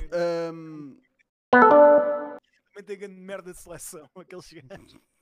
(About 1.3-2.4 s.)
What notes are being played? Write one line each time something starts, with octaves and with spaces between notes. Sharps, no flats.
B3
A4
D4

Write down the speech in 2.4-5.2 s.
Também tem grande merda de seleção, aqueles gajos.